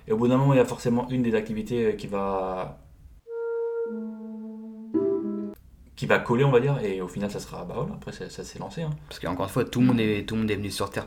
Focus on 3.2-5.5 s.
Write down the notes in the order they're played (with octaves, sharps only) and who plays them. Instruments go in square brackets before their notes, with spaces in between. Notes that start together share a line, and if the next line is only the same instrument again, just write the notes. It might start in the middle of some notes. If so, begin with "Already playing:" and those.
[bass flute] A#4
A3
[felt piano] E4 [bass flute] G4
[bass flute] G#3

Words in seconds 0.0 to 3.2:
Et au bout d'un moment, il y a forcément une des activités euh, qui va,